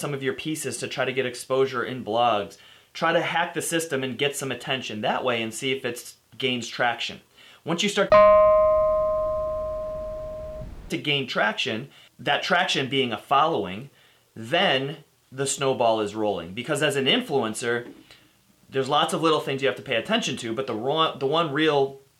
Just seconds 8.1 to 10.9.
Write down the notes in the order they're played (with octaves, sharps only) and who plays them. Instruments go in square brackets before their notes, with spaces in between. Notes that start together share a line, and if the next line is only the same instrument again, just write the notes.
[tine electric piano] D#5 C6